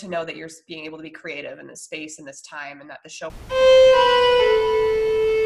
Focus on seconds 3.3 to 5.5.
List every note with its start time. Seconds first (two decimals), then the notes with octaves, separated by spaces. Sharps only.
3.53 C5
3.96 B4
4.39 A4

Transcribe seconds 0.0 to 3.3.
to know that you're being able to be creative in this space in this time and that the show